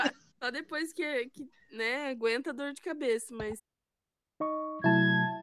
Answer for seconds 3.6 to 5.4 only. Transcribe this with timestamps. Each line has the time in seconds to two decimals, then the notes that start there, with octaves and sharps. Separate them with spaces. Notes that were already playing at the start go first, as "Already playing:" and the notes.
4.40 D#4 D#5 C#6
4.84 C3 F#3 A3 E4 A5 G#6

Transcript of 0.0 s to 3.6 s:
Só depois que, que, né, aguenta dor de cabeça, mas.